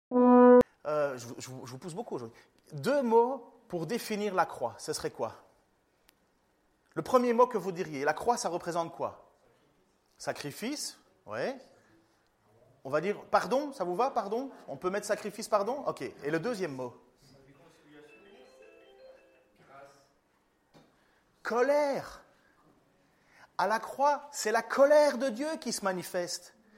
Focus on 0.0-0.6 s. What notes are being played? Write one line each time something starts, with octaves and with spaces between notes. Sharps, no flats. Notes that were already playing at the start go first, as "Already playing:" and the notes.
B3